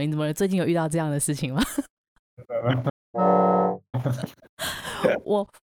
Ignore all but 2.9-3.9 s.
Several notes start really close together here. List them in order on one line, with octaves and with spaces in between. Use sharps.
A#2 F#3 D3 G2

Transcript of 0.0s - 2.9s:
你怎么最近有遇到这样的事情吗？